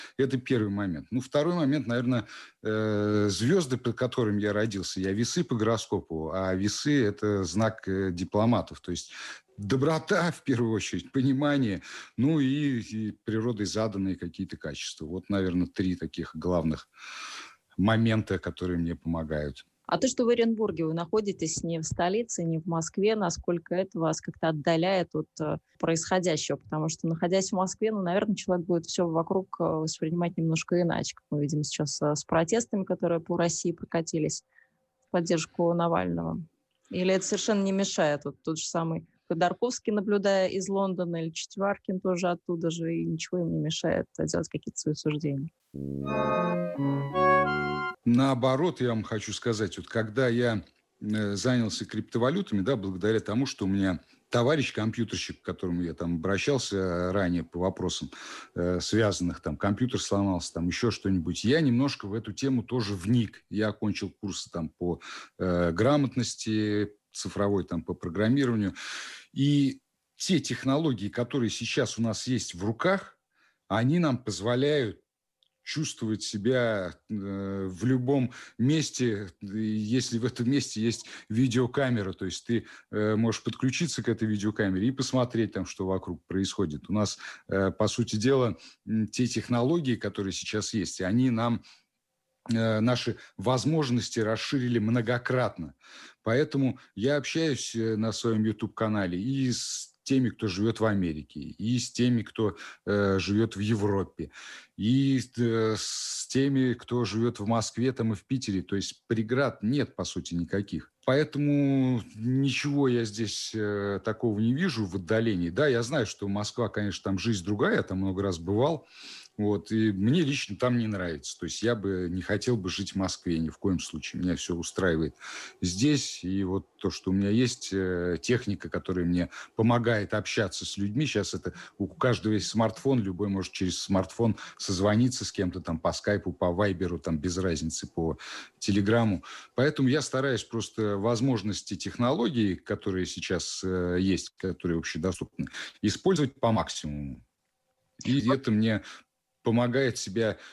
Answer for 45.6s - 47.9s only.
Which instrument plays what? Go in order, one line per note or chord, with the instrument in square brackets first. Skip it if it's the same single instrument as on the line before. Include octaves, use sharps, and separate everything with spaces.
[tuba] C#2
[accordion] B2 A3 D#6 [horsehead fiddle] C5 D#5
[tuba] F3
[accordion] A#2 [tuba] C#3 [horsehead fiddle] C#4 B5
[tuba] D2 [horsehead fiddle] F#4 [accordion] C#5 C#6
[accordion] C6 F6